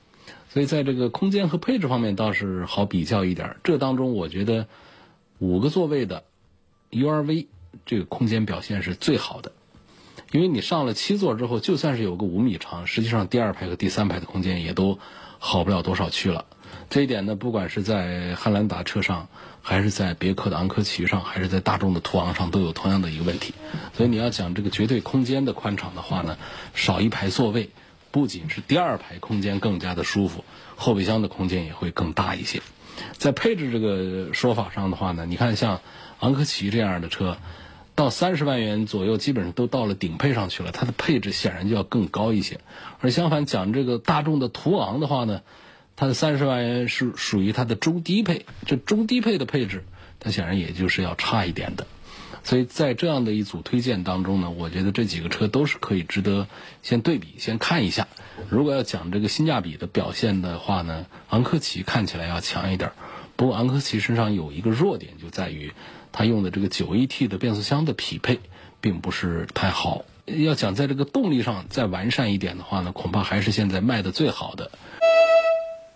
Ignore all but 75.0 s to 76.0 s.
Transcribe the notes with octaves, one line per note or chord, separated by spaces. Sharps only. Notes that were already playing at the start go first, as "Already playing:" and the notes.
Already playing: E5